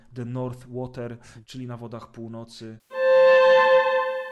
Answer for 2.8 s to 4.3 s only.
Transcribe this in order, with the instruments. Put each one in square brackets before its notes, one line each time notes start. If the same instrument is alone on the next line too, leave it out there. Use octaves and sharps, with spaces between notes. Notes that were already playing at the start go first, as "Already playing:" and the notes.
[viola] C5 A5